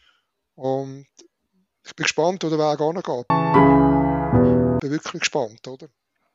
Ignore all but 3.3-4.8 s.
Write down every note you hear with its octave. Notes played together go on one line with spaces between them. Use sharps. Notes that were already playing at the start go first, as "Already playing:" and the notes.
Already playing: C#3 E3 A5 C#6
C#2 C#3 E3 B5
E2 B2 G3 B3 E4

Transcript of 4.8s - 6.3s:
Bin wirklich gespannt, oder?